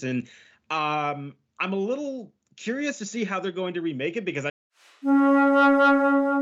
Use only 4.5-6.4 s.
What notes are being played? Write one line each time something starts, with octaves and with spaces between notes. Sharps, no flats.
C#4